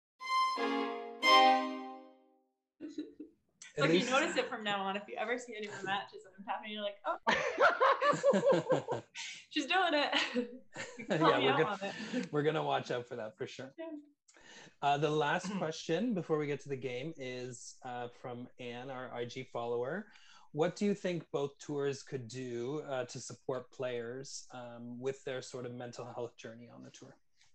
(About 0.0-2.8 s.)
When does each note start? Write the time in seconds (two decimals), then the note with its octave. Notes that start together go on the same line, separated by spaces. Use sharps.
0.23 C6
0.57 A#3 C#4 F4 G#4
1.23 C4 D#4 G4 C6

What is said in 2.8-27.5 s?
At like least- you notice it from now on. If you ever see any of the matches and I'm tapping, you're like, oh, she's doing it. You can call Yeah, we're gonna- it. We're gonna watch out for that for sure. Yeah. Uh, the last question before we get to the game is uh, from Anne, our IG follower. What do you think both tours could do uh, to support players um, with their sort of mental health journey on the tour?